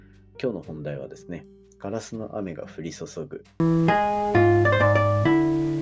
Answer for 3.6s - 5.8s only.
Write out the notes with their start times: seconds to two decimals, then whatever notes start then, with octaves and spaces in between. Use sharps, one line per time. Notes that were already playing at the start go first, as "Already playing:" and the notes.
Already playing: E3
3.88 G#3 G#4
4.34 G#2 F4
4.65 D5
4.72 C5
4.80 G#2 D5
4.95 D5
5.25 D3 E4